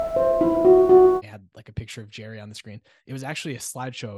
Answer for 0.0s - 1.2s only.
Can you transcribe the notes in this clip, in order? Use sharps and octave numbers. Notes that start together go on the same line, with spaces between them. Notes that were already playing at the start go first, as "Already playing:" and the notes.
Already playing: E5
C5
E4
F#4
F#4